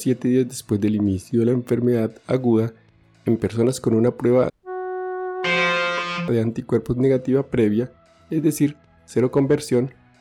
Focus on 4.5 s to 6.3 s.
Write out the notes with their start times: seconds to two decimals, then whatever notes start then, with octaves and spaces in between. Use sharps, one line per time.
4.66 F#4
5.45 F3 C5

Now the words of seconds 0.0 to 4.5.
7 días después del inicio de la enfermedad aguda en personas con una prueba